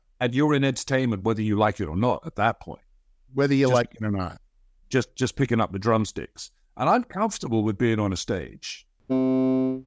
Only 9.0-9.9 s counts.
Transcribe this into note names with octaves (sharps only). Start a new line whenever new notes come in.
C3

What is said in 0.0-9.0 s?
and you're in entertainment whether you like it or not. At that point, whether you Just- like it or not. just just picking up the drumsticks, and I'm comfortable with being on a stage.